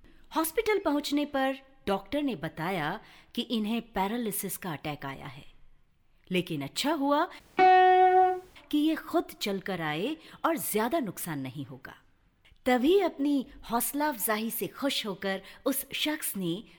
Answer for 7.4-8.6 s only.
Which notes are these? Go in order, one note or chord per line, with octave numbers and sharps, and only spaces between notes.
F#4